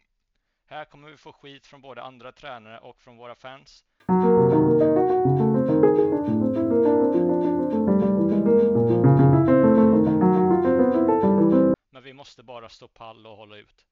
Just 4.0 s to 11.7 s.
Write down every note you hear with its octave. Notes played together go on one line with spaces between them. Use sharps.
F#3
A#3
C3
D#3
A#3
D#4
F#4
F#4
C#3
A3
C4
D#3
G#4
G#4
D4
A2
C4
E4
A#3
D4
C4
F3
D4
D4
C4
A3
G3
G3
E3
G#3
A#3
A#3
A#2
F3
C#3
C#3
E4
C4
A3
A3
D#3
D#3
F#3
F#4
F4
C4
B3
E4
A4
G3
E3
C4